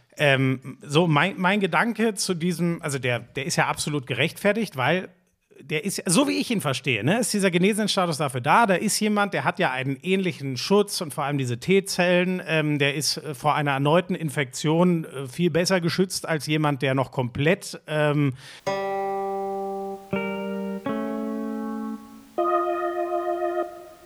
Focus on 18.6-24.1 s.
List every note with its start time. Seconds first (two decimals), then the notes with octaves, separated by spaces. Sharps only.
18.67 G3
20.13 G3 A#4
20.86 A3 C#4
22.38 F4 D#5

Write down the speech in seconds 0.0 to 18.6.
ähm, so mein, mein Gedanke zu diesem, also der, der ist ja absolut gerechtfertigt, weil der ist, so wie ich ihn verstehe, ne, ist dieser Genesenenstatus dafür da. Da ist jemand, der hat ja einen ähnlichen Schutz und vor allem diese T-Zellen, ähm, der ist äh, vor einer erneuten Infektion äh, viel besser geschützt als jemand, der noch komplett ähm,